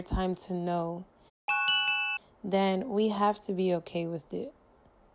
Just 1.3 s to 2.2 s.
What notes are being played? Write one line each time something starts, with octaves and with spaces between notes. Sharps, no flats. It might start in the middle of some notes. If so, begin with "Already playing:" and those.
G#5 C#6 F#6 E7
F#7
E7